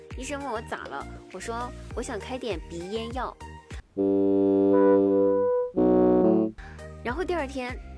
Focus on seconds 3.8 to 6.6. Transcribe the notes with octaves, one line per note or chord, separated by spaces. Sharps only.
G2
B4
B4
B1 F#3
A2